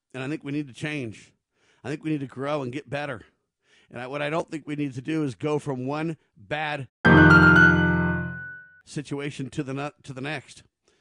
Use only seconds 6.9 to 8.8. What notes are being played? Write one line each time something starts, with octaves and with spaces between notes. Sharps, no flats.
F2 C3 D#3 G6
F#6
F6
F6
F#6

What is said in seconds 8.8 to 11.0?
situation to the to the next.